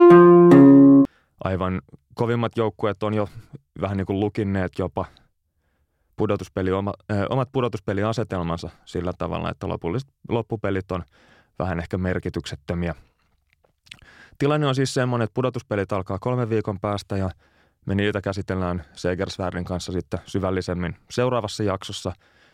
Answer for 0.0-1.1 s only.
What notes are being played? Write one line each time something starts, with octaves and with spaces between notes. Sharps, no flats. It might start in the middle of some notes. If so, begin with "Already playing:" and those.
Already playing: F4
F3
C#3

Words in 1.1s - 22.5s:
aivan kovimmat joukkueet on jo vähän niin kuin lukinneet jopa pudotuspeli, oma, äh, omat pudotuspeliasetelmansa sillä tavalla, että lopulliset loppupelit on vähän ehkä merkityksettömiä– Tilanne on siis semmoinen, että pudotuspelit alkaa kolmen viikon päästä ja me niitä käsitellään Segersvärdin kanssa sitten syvällisemmin seuraavassa jaksossa.